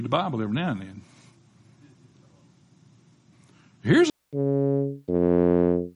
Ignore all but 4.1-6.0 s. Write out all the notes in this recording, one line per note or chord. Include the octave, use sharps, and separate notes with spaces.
C#3
F2